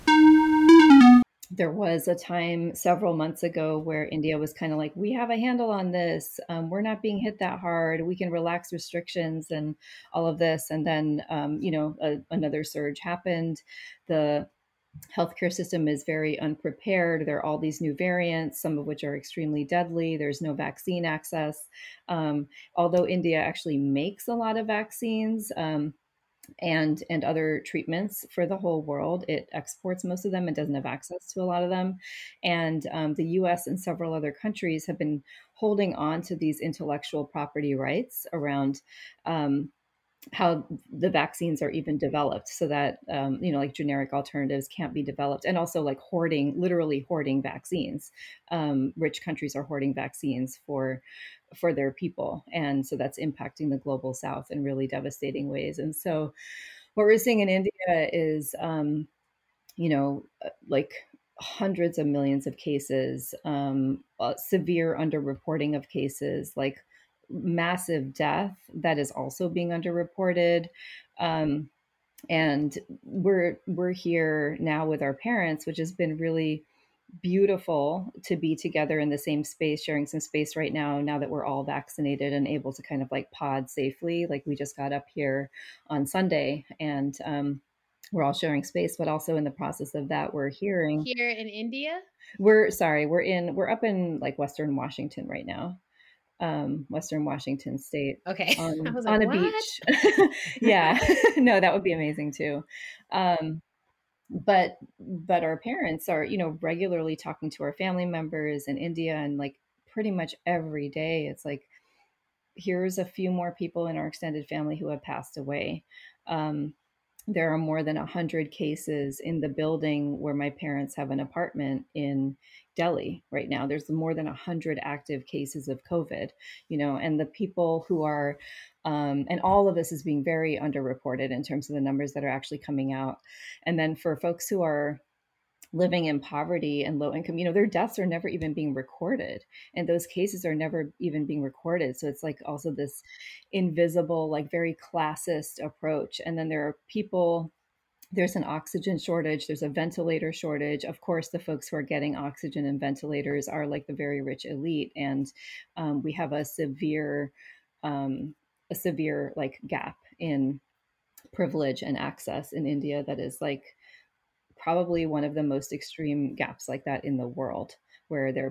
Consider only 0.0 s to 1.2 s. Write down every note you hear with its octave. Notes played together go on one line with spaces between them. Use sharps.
D#4
E4
D#4
C#4
B3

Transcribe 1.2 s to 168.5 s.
there was a time several months ago where India was kind of like, we have a handle on this. Um, we're not being hit that hard. We can relax restrictions and all of this. And then, um, you know, a, another surge happened. The healthcare system is very unprepared. There are all these new variants, some of which are extremely deadly. There's no vaccine access. Um, although India actually makes a lot of vaccines. Um, and and other treatments for the whole world. It exports most of them and doesn't have access to a lot of them. And um, the U.S. and several other countries have been holding on to these intellectual property rights around um, how the vaccines are even developed so that um, you know like generic alternatives can't be developed and also like hoarding literally hoarding vaccines um, rich countries are hoarding vaccines for for their people. And so that's impacting the global south in really devastating ways. And so what we're seeing in india is um, you know uh, like hundreds of millions of cases um, uh, severe underreporting of cases like massive death that is also being underreported. Um, and we're we're here now with our parents, which has been really beautiful to be together in the same space, sharing some space right now. Now that we're all vaccinated and able to kind of like pod safely, like we just got up here on Sunday, and um, we're all sharing space, but also in the process of that, we're hearing here in India. We're sorry, we're in we're up in like Western Washington right now um, Western Washington State. Okay, on, like, on a what? beach. yeah, no, that would be amazing too. Um, but but our parents are you know regularly talking to our family members in India and like pretty much every day it's like here's a few more people in our extended family who have passed away. Um, there are more than 100 cases in the building where my parents have an apartment in Delhi right now. There's more than 100 active cases of COVID, you know, and the people who are, um, and all of this is being very underreported in terms of the numbers that are actually coming out. And then for folks who are living in poverty and low income, you know, their deaths are never even being recorded. And those cases are never even being recorded. So it's like also this invisible, like very classist approach. And then there are people there's an oxygen shortage there's a ventilator shortage of course the folks who are getting oxygen and ventilators are like the very rich elite and um, we have a severe um, a severe like gap in privilege and access in india that is like probably one of the most extreme gaps like that in the world where there are